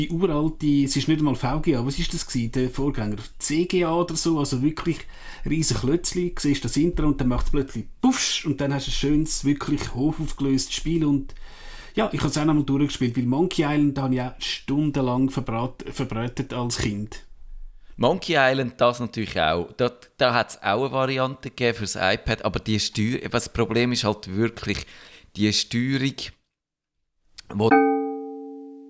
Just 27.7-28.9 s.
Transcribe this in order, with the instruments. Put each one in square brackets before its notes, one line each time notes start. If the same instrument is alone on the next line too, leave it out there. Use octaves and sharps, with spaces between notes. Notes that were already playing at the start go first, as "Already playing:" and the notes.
[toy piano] C#4 A4 G5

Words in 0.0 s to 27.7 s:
die uralte, es ist nicht einmal VGA, was ist das gewesen, der Vorgänger? CGA oder so, also wirklich riesen Klötzli, siehst das Intro und dann macht es plötzlich puffsch und dann hast du ein schönes, wirklich hochaufgelöstes Spiel und ja, ich habe es auch noch mal durchgespielt, weil Monkey Island habe ich auch stundenlang verbrat, verbreitet als Kind. Monkey Island, das natürlich auch. Da, da hat es auch eine Variante gegeben fürs iPad, aber die Steuerung, das Problem ist halt wirklich, die Steuerung wo